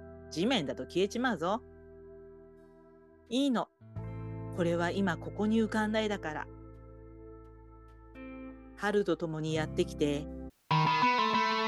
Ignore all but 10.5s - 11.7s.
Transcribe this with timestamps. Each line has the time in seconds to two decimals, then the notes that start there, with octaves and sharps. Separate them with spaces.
10.71 D#3 B5
10.87 D#3 B5
11.02 B3 B5
11.18 A3 C6
11.34 A3 B5